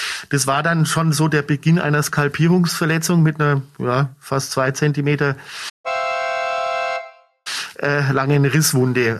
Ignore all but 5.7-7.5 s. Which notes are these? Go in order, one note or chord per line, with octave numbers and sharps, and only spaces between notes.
C5 E5 F5 G5 C#6 E6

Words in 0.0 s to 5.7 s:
das war dann schon so der Beginn einer Skalpierungsverletzung mit einer ja, fast zwei Zentimeter